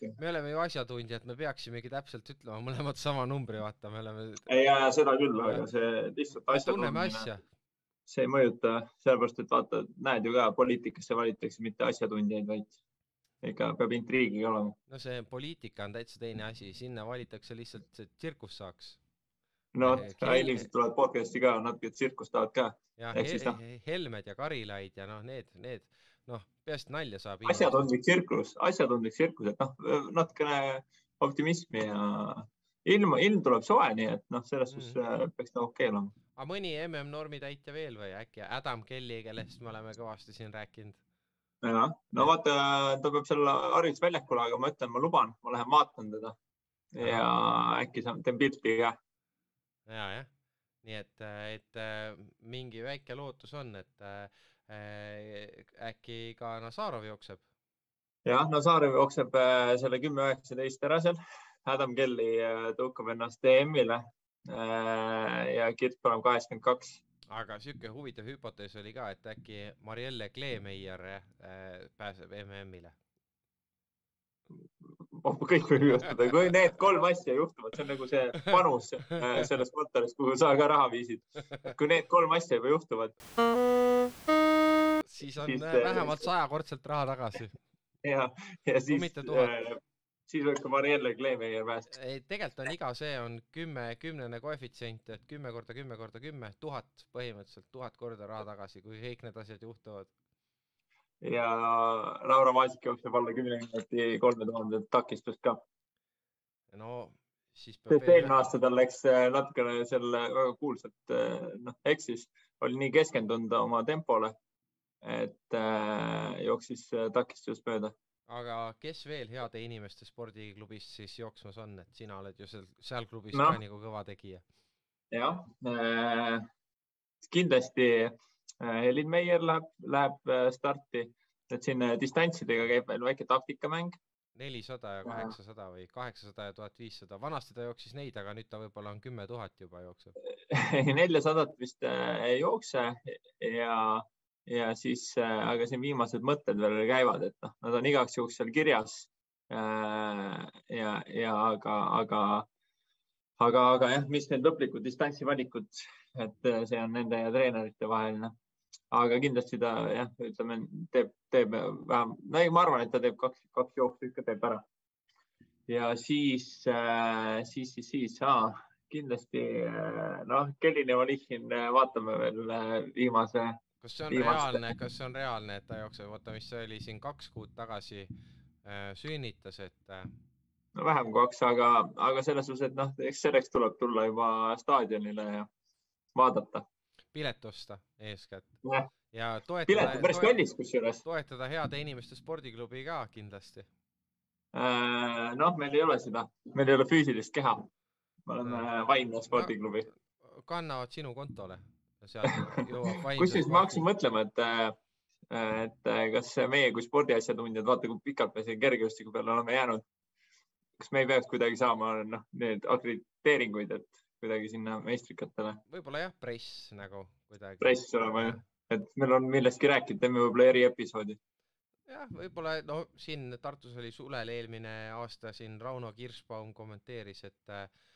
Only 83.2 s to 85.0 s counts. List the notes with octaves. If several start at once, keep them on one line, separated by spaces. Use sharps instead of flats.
A#3
B3
D#4